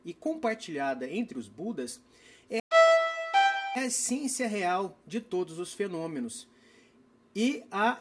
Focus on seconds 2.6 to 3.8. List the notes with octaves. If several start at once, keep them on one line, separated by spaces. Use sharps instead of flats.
E5
G5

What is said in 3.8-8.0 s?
a essência real de todos os fenômenos. E a